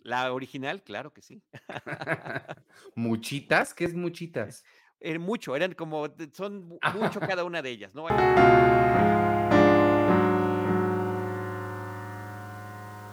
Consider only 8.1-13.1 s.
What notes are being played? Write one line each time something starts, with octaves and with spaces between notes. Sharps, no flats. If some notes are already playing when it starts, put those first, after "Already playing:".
Already playing: C#2 B2 G#3 G#4 A4
F#4
C#2 B2 G#3 F4
G#2 F3 G#3
G#2 F3 G#3 D4
G#2 F#3
G#2 F#3